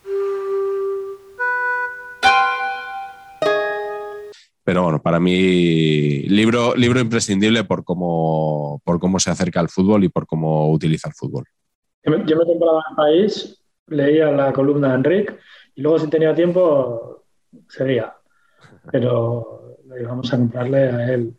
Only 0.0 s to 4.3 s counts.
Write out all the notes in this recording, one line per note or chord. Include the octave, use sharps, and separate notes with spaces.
G4
B4
B4 G5 C6 F6
G#4 D#5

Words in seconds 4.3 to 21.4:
Pero bueno, para mí, libro, libro imprescindible por cómo, por cómo se acerca al fútbol y por cómo utiliza el fútbol. Yo me compraba en País, leía la columna de Enrique y luego si tenía tiempo seguía. Pero íbamos a comprarle a él.